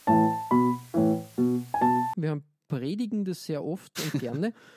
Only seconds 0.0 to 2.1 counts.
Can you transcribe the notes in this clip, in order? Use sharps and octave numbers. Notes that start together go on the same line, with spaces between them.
A2 E3 A5
B2 B5
A2 E3
B2
G#5
B2 A5